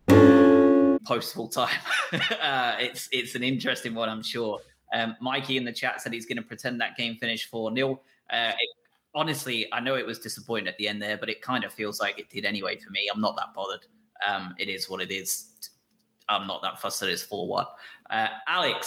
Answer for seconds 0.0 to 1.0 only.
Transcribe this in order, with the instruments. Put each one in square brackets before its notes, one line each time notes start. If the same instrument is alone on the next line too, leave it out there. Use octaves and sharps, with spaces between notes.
[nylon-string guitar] B3 C#4 D4 F4 A4